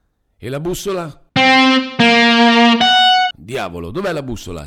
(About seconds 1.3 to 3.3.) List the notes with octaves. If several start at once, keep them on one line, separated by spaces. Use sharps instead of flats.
C4
A#3
F#5